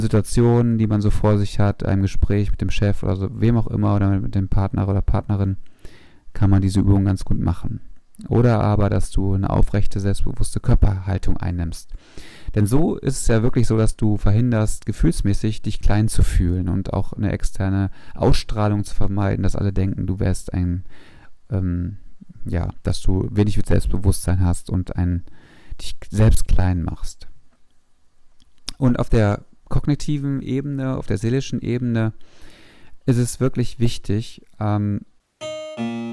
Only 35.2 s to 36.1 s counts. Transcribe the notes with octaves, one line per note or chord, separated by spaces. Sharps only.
D#4
A#2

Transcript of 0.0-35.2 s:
Situationen, die man so vor sich hat, einem Gespräch mit dem Chef oder so, wem auch immer oder mit dem Partner oder Partnerin, kann man diese Übung ganz gut machen. Oder aber, dass du eine aufrechte, selbstbewusste Körperhaltung einnimmst. Denn so ist es ja wirklich so, dass du verhinderst, gefühlsmäßig dich klein zu fühlen und auch eine externe Ausstrahlung zu vermeiden, dass alle denken, du wärst ein, ähm, ja, dass du wenig Selbstbewusstsein hast und ein, dich selbst klein machst. Und auf der kognitiven Ebene, auf der seelischen Ebene ist es wirklich wichtig, ähm,